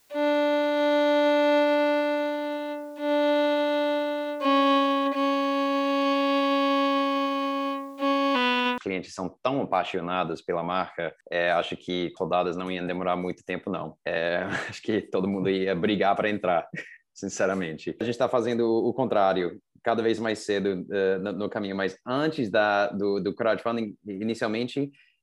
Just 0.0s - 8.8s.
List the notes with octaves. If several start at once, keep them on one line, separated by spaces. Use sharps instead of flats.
D4
D4
C#4
C#4
C#4
B3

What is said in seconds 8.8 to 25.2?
clientes são tão apaixonados pela marca, é, acho que rodadas não iam demorar muito tempo, não. É, acho que todo mundo ia brigar para entrar, sinceramente. A gente está fazendo o contrário, cada vez mais cedo uh, no, no, caminho, mas antes da, do, do crowdfunding, inicialmente,